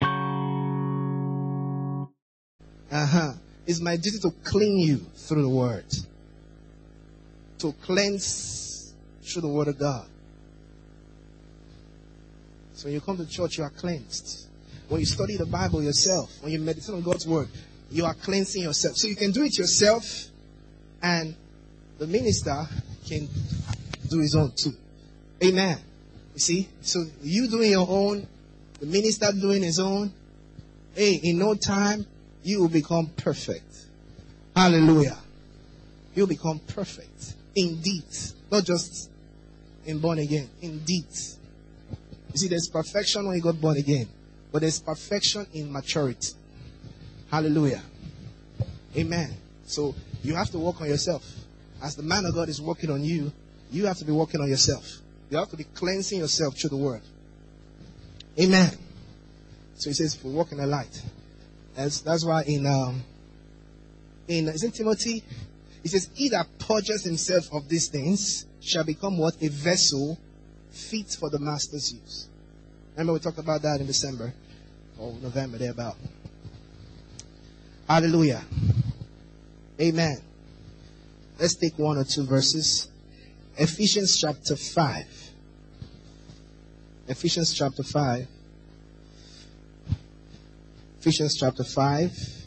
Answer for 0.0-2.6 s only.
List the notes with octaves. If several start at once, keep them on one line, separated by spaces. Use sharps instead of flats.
C#3 F#3 C#6 G6